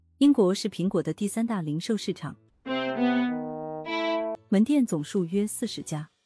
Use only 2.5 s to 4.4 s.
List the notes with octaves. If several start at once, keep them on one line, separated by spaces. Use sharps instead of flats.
C3 C4
B3
D#3
A3 E4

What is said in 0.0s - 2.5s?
英国是苹果的第三大零售市场，